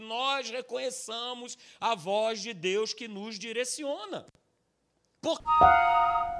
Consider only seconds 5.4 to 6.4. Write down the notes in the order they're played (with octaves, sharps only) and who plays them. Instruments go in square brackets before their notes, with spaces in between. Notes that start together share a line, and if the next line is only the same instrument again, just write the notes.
[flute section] A#5 D#6
[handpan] F5 F#5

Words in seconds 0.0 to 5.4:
nós reconheçamos a voz de Deus que nos direciona. Por